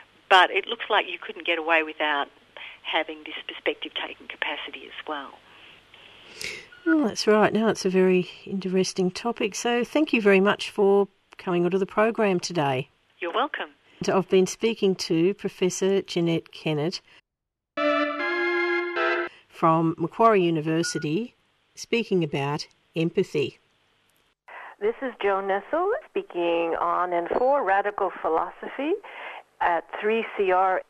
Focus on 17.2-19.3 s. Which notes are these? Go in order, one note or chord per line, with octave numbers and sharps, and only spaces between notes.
D4 D5 E5
F4 G#5 C6
F4 G#4 B4 E5 G5 A5